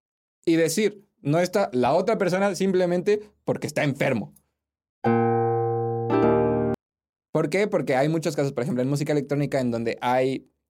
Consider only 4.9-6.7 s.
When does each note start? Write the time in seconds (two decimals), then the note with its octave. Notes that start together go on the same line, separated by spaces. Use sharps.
5.04 A#2 G5
6.10 D4 E4 G4
6.22 D#2